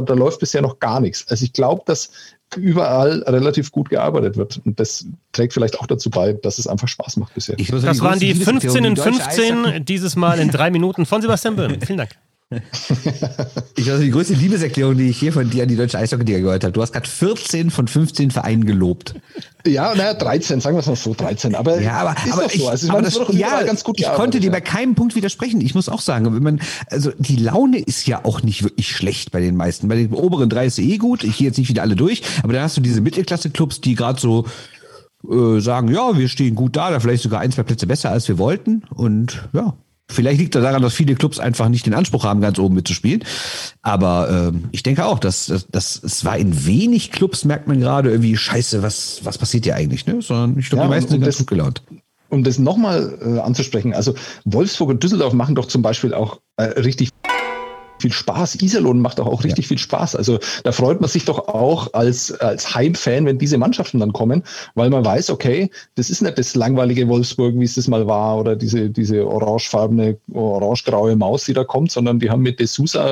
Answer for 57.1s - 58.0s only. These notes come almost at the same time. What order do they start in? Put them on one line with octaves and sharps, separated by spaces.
F#4 B4 G4 A#3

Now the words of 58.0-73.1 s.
viel Spaß. Iserlohn macht doch auch richtig ja. viel Spaß. Also da freut man sich doch auch als, als Heim-Fan, wenn diese Mannschaften dann kommen, weil man weiß, okay, das ist nicht das langweilige Wolfsburg, wie es das mal war, oder diese, diese orangefarbene, orangegraue Maus, die da kommt, sondern die haben mit De Sousa